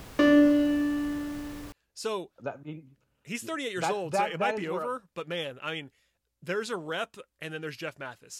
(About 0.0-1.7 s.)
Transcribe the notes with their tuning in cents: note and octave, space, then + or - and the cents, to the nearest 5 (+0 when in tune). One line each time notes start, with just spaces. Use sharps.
D4 -10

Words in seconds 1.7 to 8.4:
So that, he's 38 years that, old, that, so it might be over. But man, I mean, there's a rep and then there's Jeff Mathis.